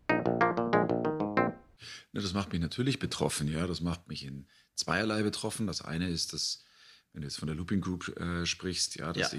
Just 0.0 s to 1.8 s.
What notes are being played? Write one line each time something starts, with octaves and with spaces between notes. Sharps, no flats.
A#1 D#4
A#1
F3 A#3
A#2
A#1 G#3
A#1
D#3
G#2
A#1 C4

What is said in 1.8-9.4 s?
Ja, das macht mich natürlich betroffen, ja. Das macht mich in zweierlei betroffen. Das eine ist, dass, wenn du jetzt von der Looping Group äh, sprichst, ja, dass ja.